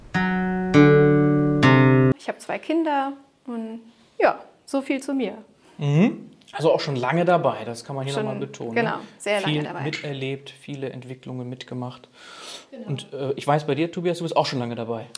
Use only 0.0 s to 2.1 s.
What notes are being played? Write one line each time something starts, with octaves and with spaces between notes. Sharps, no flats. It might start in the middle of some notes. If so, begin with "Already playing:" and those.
F#3
D3
C3